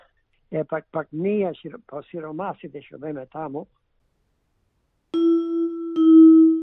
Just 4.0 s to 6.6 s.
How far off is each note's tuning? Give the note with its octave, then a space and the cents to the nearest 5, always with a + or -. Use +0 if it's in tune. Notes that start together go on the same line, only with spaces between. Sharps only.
E4 +20
E4 -40